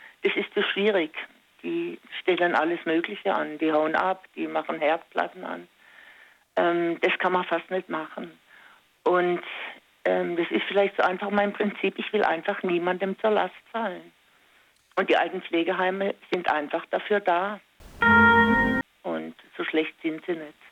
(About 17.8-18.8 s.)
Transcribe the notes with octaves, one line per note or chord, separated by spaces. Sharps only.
F#2 A3 A#4
F#1 C4